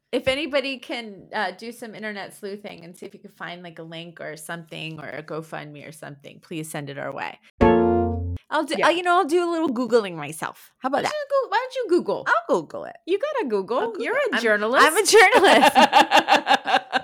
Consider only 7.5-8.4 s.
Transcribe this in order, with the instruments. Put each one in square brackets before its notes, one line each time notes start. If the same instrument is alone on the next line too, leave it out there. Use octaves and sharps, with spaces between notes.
[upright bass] F2 [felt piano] A#3 [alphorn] F4 [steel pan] A4 C#5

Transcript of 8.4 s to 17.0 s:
I'll do. Yeah. uh, you know, I'll do a little googling myself. How about Why that? why don't you Google? I'll Google it. You got to Google. Google You're it. a journalist. I'm a journalist.